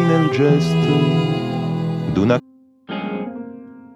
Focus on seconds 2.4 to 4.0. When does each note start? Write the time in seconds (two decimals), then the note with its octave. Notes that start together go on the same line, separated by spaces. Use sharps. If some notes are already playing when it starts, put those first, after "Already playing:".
Already playing: C4
2.88 G2 F3 G#3 A#3 C#4 G#4
3.01 A#3
3.13 C4
3.24 A#3
3.35 A#3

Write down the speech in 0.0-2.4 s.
nel gesto d'una